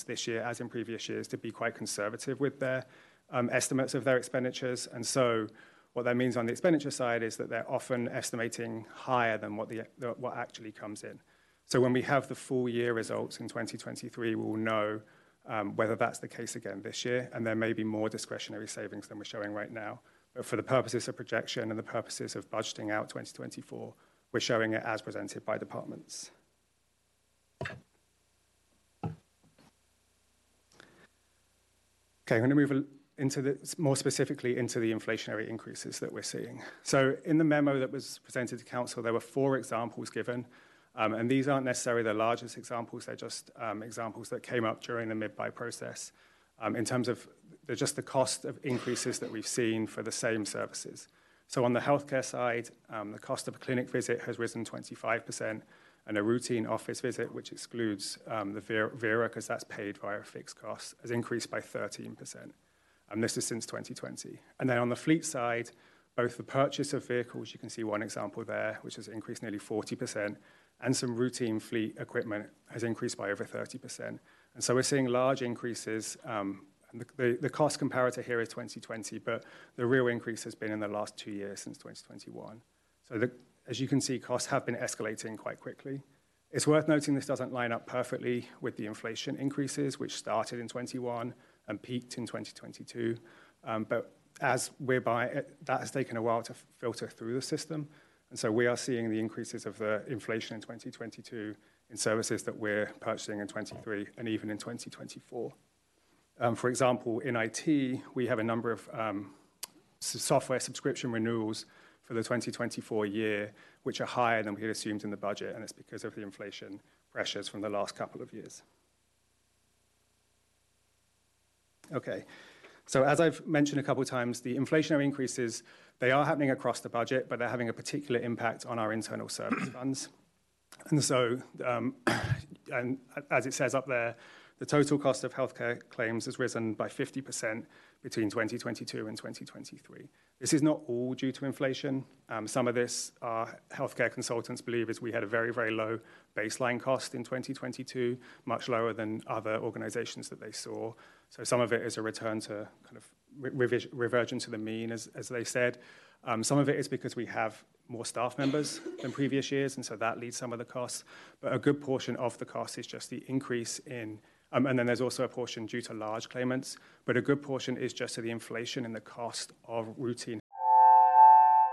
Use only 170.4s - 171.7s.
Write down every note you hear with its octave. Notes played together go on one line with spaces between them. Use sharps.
C5 F#5 G5 A5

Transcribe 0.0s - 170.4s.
this year, as in previous years, to be quite conservative with their um, estimates of their expenditures. And so what that means on the expenditure side is that they're often estimating higher than what, the, the what actually comes in. So when we have the full year results in 2023, we will know um, whether that's the case again this year, and there may be more discretionary savings than we're showing right now. But for the purposes of projection and the purposes of budgeting out 2024, we're showing it as presented by departments. Okay, I'm going to move into the, more specifically into the inflationary increases that we're seeing. So in the memo that was presented to council, there were four examples given um, and these aren't necessarily the largest examples, they're just um, examples that came up during the mid-buy process um, in terms of the, just the cost of increases that we've seen for the same services. So on the healthcare side, um, the cost of a clinic visit has risen 25%, and a routine office visit, which excludes um, the VERA because that's paid via fixed cost, has increased by 13%. And this is since 2020. And then on the fleet side, both the purchase of vehicles, you can see one example there, which has increased nearly 40%, and some routine fleet equipment has increased by over 30%. And so we're seeing large increases. Um, the, the, the, cost comparator here is 2020, but the real increase has been in the last two years since 2021. So the, as you can see, costs have been escalating quite quickly. It's worth noting this doesn't line up perfectly with the inflation increases, which started in 21 and peaked in 2022. Um, but as we're by, that has taken a while to filter through the system. And so we are seeing the increases of the inflation in 2022 in services that we're purchasing in 23 and even in 2024. Um, for example, in IT, we have a number of um, software subscription renewals for the 2024 year, which are higher than we had assumed in the budget, and it's because of the inflation pressures from the last couple of years. Okay, so as I've mentioned a couple of times, the inflationary increases, they are happening across the budget, but they're having a particular impact on our internal service funds. And so, um, and as it says up there, the total cost of healthcare claims has risen by 50% between 2022 and 2023. This is not all due to inflation. Um, some of this, our healthcare consultants believe, is we had a very, very low baseline cost in 2022, much lower than other organizations that they saw. So some of it is a return to kind of reversion to the mean, as, as they said. Um, some of it is because we have more staff members than previous years, and so that leads some of the costs. But a good portion of the cost is just the increase in um, and then there's also a portion due to large claimants, but a good portion is just to the inflation in the cost of routine